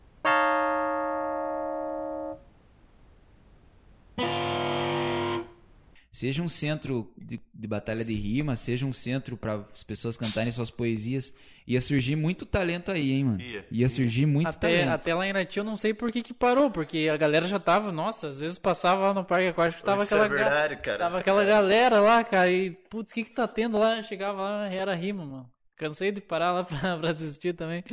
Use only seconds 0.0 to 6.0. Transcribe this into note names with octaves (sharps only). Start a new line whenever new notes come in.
D#4 C#5 D#5 F5 A5
B3 F4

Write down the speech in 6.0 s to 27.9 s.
seja um centro de, de batalha de rima, seja um centro para as pessoas cantarem suas poesias, ia surgir muito talento aí, hein, mano? Ia, Ia surgir muito Até, talento. até lá em Irati eu não sei por que que parou, porque a galera já tava, nossa, às vezes passava lá no parque aquático, tava Isso aquela, é verdade, cara. tava aquela É. galera lá, cara, e putz, o que que tá tendo lá? Chegava lá, era rima, mano. Cansei de parar lá pra, pra assistir também.